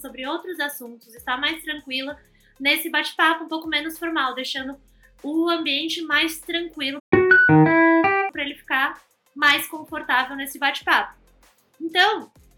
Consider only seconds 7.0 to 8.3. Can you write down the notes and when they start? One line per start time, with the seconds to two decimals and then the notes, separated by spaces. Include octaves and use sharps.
7.13 F#4
7.31 F#6
7.49 D#3
7.66 E4
8.04 G4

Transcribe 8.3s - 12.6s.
para ele ficar mais confortável nesse bate-papo. Então,